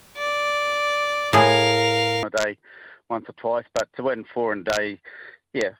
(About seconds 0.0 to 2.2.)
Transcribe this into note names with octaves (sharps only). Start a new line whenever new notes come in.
D5
A2 G#4 A#4 F5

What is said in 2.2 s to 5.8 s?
a day, once or twice. But to win four in a day, yeah,